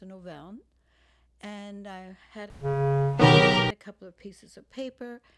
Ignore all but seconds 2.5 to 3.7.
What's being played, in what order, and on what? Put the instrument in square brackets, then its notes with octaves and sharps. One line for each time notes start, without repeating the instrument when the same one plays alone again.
[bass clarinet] C#3
[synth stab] B2 D#3 B3 [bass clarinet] F#3 [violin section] G4 A#4